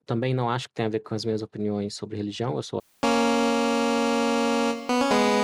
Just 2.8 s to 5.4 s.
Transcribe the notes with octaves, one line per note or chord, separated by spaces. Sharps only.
A#3 C#4
B3
C#4
G#3 B3